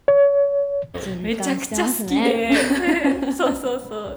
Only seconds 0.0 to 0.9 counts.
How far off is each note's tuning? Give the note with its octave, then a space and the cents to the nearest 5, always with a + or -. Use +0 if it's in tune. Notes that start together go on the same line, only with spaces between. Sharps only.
C#5 +30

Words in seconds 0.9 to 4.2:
めちゃくちゃ好きで、ね、そうそうそう。